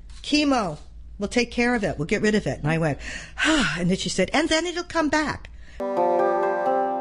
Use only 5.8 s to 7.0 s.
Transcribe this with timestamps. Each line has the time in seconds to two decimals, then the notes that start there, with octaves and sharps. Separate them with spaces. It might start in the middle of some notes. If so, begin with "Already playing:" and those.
Already playing: G3 B3
5.97 F3
6.19 G4
6.43 C5
6.66 C4